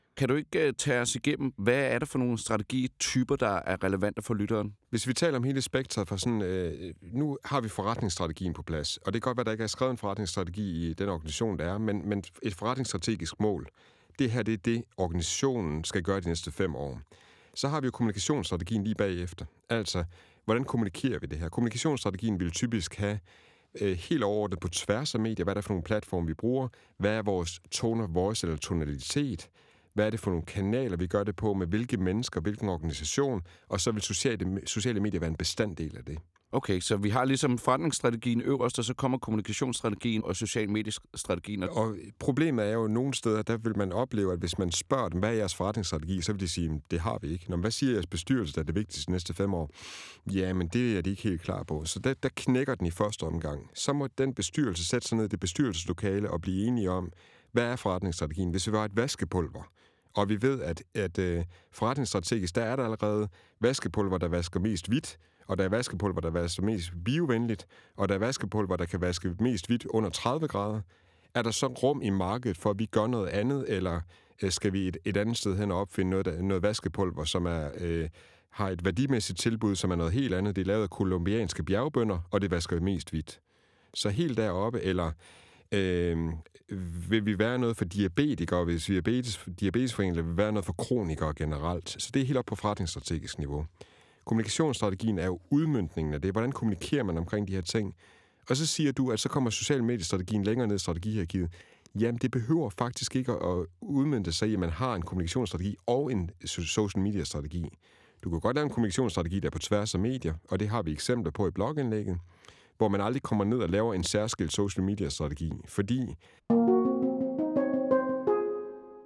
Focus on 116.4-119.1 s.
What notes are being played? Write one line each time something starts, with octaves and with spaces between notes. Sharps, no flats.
A#3
F#4
C4
C4
C4
D#4
C4 C#5
C4
C4 C5
C4
F4 G#4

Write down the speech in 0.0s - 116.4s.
Kan du ikke øh, tage os igennem, hvad er det for nogle strategityper, der er relevante for lytteren? Hvis vi taler om hele spektret for sådan, øh, nu har vi forretningsstrategien på plads, og det kan godt være, at der ikke er skrevet en forretningsstrategi i den organisation, der er, men, men et forretningsstrategisk mål, det her det er det, organisationen skal gøre de næste fem år. Så har vi jo kommunikationsstrategien lige bagefter. Altså, hvordan kommunikerer vi det her? Kommunikationsstrategien vil typisk have øh, helt overordnet på tværs af medier, hvad er der for nogle platforme, vi bruger, hvad er vores tone of voice eller tonalitet, hvad er det for nogle kanaler, vi gør det på, med hvilke mennesker, hvilken organisation, og så vil sociale, sociale medier være en bestanddel af det. Okay, så vi har ligesom forretningsstrategien øverst, og så kommer kommunikationsstrategien og social mediestrategien. Og problemet er jo, at nogle steder, der vil man opleve, at hvis man spørger dem, hvad er jeres forretningsstrategi, så vil de sige, det har vi ikke. Når, hvad siger jeres bestyrelse, der er det vigtigste de næste fem år? Ja, men det er de ikke helt klar på. Så der, der knækker den i første omgang. Så må den bestyrelse sætte sig ned i det bestyrelseslokale og blive enige om, hvad er forretningsstrategien? Hvis vi var et vaskepulver, og vi ved, at, at øh, forretningsstrategisk, der er der allerede vaskepulver, der vasker mest hvidt, og der er vaskepulver, der vasker mest biovenligt, og der er vaskepulver, der kan vaske mest hvidt under 30 grader. Er der så rum i markedet for, at vi gør noget andet, eller øh, skal vi et, et andet sted hen og opfinde noget, noget vaskepulver, som er, Øh, har et værdimæssigt tilbud, som er noget helt andet? Det er lavet af kolumbianske bjergbønder, og det vasker mest hvidt. Så helt deroppe, eller Øh, vil vi være noget for diabetikere, hvis diabetes, diabetesforeninger vil være noget for kronikere generelt. Så det er helt op på forretningsstrategisk niveau. Kommunikationsstrategien er jo udmyndningen af det. Hvordan kommunikerer man omkring de her ting? Og så siger du, at så kommer social mediestrategien længere ned i strategihierarkiet. Jamen, det behøver faktisk ikke at udmyndte sig i, at man har en kommunikationsstrategi og en social media-strategi. Du kan godt lave en kommunikationsstrategi, der er på tværs af medier, og det har vi eksempler på i blogindlægget hvor man aldrig kommer ned og laver en særskilt social media-strategi, fordi